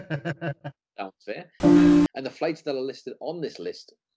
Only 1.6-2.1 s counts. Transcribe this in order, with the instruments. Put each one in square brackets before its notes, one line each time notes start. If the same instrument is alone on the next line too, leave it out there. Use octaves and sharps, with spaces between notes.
[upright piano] F3 [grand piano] D4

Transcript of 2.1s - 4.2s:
And the flights that are listed on this list,